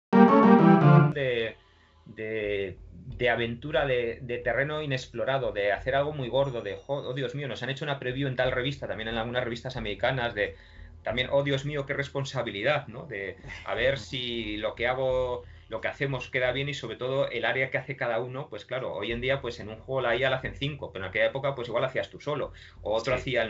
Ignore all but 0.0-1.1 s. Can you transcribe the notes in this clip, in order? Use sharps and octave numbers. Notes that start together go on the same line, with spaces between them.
G3 A#3
A3 C#4
G3 A#3
E3 G3
D3 F3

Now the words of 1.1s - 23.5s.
de, de, aventura de, terreno inexplorado, de hacer algo muy gordo, de, oh Dios mío, nos han hecho una preview en tal revista, también en algunas revistas americanas, de también, oh Dios mío, qué responsabilidad, ¿no? De a ver si lo que hago, lo que hacemos queda bien y sobre todo el área que hace cada uno, pues claro, hoy en día pues en un juego la IA la hacen cinco, pero en aquella época pues igual hacías tú solo, o otro hacía el